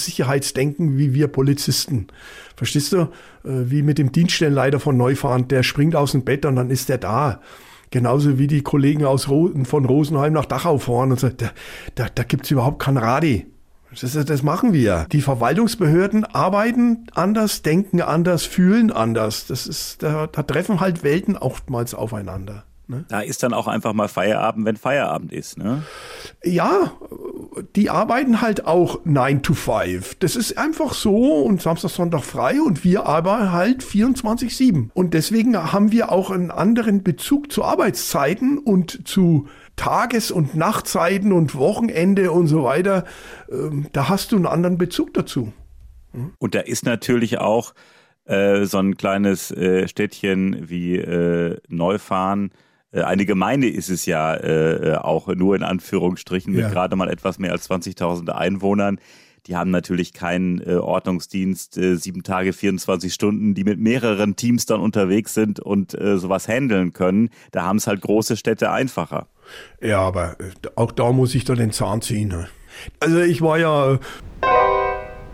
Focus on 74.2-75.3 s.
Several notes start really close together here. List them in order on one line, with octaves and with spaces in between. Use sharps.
C5 F#5 B4 D#5 G4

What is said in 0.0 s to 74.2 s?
Sicherheitsdenken wie wir Polizisten. Verstehst du? Äh, wie mit dem Dienststellenleiter von Neufahren, der springt aus dem Bett und dann ist der da. Genauso wie die Kollegen aus Ro von Rosenheim nach Dachau fahren und so, da, da, da gibt's überhaupt kein Radi. Das, das machen wir. Die Verwaltungsbehörden arbeiten anders, denken anders, fühlen anders. Das ist, da, da treffen halt Welten oftmals aufeinander. Ne? Da ist dann auch einfach mal Feierabend, wenn Feierabend ist, ne? Ja, die arbeiten halt auch 9 to 5. Das ist einfach so und Samstag, Sonntag frei und wir arbeiten halt 24-7. Und deswegen haben wir auch einen anderen Bezug zu Arbeitszeiten und zu Tages- und Nachtzeiten und Wochenende und so weiter. Ähm, da hast du einen anderen Bezug dazu. Hm? Und da ist natürlich auch äh, so ein kleines äh, Städtchen wie äh, Neufahren äh, eine Gemeinde ist es ja äh, auch nur in Anführungsstrichen mit ja. gerade mal etwas mehr als 20.000 Einwohnern. Die haben natürlich keinen äh, Ordnungsdienst, äh, sieben Tage, 24 Stunden, die mit mehreren Teams dann unterwegs sind und äh, sowas handeln können. Da haben es halt große Städte einfacher. Ja, aber äh, auch da muss ich da den Zahn ziehen. Ne? Also ich war ja,